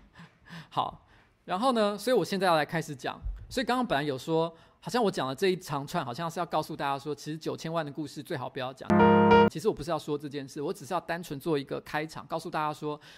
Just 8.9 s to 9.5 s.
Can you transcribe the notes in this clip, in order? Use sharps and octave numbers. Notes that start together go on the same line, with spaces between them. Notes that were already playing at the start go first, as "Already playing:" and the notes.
Already playing: G#2 F3
A#4
A#4